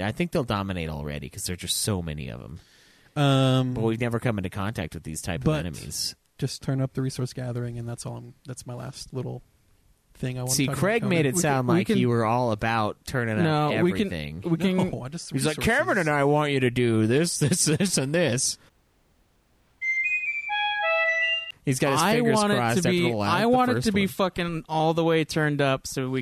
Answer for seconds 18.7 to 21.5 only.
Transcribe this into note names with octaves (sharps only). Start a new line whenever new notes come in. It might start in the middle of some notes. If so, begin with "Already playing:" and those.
C7
D#7
D7
G#5
E5
B6
F7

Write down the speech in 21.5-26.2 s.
He's got his I fingers want it crossed to after be. the last. I the want it first to be fucking all the way turned up so we